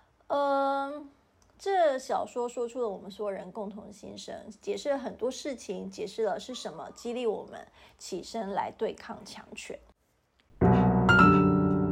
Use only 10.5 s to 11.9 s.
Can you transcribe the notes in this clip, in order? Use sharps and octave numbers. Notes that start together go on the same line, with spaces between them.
C2 B2 F#3
F6
F#2 D3 G3 E6